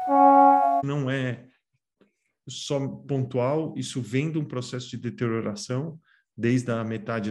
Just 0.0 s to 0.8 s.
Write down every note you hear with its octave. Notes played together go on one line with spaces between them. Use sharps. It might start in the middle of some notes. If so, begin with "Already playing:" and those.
Already playing: F#5
C#4
F5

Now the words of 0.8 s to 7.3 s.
não é só pontual, isso vem de um processo de deterioração desde a metade